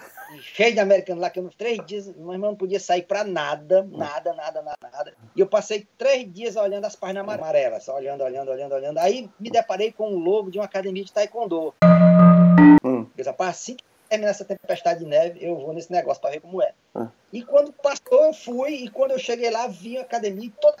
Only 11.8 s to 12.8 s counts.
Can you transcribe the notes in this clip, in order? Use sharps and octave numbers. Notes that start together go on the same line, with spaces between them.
F3 D#5
F3
D4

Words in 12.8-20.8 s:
Hum. Eu disse, assim que terminar essa tempestade de neve, eu vou nesse negócio para ver como é. Ah. E quando passou, eu fui, e quando eu cheguei lá, vi a academia, e todas